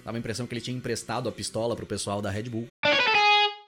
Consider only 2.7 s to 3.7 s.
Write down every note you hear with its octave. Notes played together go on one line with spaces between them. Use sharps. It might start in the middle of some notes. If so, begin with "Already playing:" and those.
D4
C#5
B4
A4
G#4